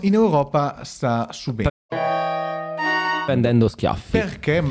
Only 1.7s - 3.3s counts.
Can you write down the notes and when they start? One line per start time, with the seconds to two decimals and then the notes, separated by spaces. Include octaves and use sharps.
1.92 E3 C#5 D#5 G5
2.79 D#4 F#4 A#5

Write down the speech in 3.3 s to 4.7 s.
Prendendo schiaffi. Perché?